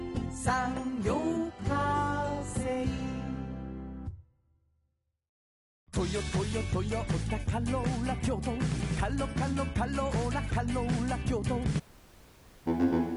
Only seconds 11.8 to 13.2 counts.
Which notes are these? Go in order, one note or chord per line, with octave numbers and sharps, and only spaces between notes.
E2
F2
E2